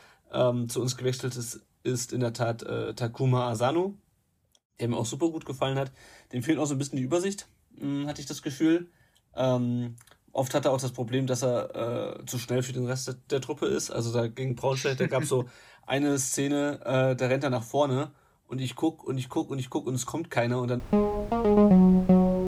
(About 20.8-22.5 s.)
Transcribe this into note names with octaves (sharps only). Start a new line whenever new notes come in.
G#3
A#3
G#3
G#3
F#3
F#3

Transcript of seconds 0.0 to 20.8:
ähm, zu uns gewechselt ist, ist in der Tat äh, Takuma Asano, der mir auch super gut gefallen hat. Dem fehlt auch so ein bisschen die Übersicht, mh, hm, hatte ich das Gefühl. Ähm, oft hat er auch das Problem, dass er äh, zu schnell für den Rest der, der Truppe ist. Also da gegen Braunschweig, da gab so eine Szene, äh, da rennt er nach vorne und ich guck und ich guck und ich guck und es kommt keiner und dann